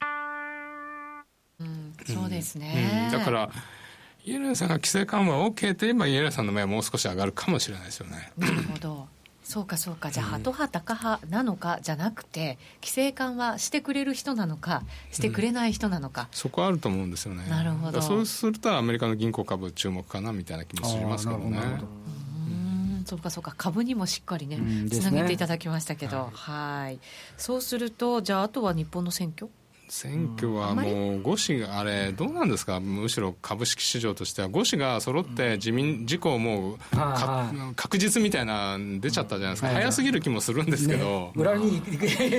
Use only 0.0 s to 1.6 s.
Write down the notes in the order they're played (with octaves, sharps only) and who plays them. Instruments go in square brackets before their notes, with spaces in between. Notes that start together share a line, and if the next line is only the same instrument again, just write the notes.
[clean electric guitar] D4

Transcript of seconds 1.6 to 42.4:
そうですね、うん、だから イエレンさんが規制緩和 OK と言えばイエレンさんの目はもう少し上がるかもしれないですよね。なるほどそうかそうか。じゃあ、ハト派タカ派なのか？じゃなくて規制緩和してくれる人なのか？してくれない人なのか、うん、そこあると思うんですよね。なるほど。そうするとアメリカの銀行株注目かなみたいな気もしますけどね。そうかそうか。株にもしっかりねつな、ね、げていただきましたけど、はい、はい。そうするとじゃああとは日本の選挙？選挙はもう、五市があれ、どうなんですか、むしろ株式市場としては、五市が揃って自民、自公もう確実みたいな出ちゃったじゃないですか、早すぎる気もするんですけど、裏に